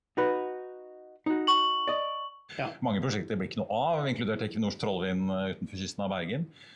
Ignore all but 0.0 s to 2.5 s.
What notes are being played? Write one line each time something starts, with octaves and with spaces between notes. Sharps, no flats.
D#4 F#4 B4
D#4 F#4
C#6 F#7
D5 D#5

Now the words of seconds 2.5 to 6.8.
Ja. Mange prosjekter blir ikke noe av, inkludert Equinors Trollvind eh, utenfor kysten av Bergen.